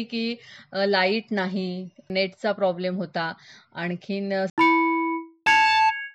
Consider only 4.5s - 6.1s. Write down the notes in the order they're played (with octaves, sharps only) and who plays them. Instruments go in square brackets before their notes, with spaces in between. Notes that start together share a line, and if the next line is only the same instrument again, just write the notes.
[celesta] E4 B5 C#7
[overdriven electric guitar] A5 [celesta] G#6 C#7 F7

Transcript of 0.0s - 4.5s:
की लाइट नाही नेटचा प्रॉब्लेम होता. आणखीन